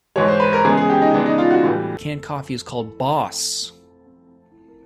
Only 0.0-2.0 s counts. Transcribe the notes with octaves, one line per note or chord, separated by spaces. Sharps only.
G#2 E3 G#3 C#5
C5
B4
A#4
C#3 E3 G#3 B3 G#4
G#4
G4
D#4
C#3 E3 G#3 B3 D4
D#4
F4
F#4
A2 E3 G3